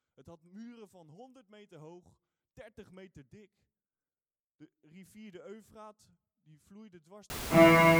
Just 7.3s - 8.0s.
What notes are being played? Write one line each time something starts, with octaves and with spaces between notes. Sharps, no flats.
E3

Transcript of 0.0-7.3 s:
Het had muren van 100 meter hoog, 30 meter dik. De rivier de Eufraat, die vloeide dwars